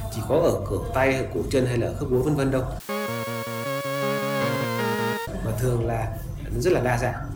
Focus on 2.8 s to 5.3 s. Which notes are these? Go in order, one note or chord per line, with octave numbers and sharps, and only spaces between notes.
G#3 C#5
A#2
A#2
A#2
C#3
C#3
G#3
C#3
A#2 C5
A#2
G#3 A#4
A#2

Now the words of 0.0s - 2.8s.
chỉ có ở cổ tay cổ chân hay là ở khớp gối vân vân đâu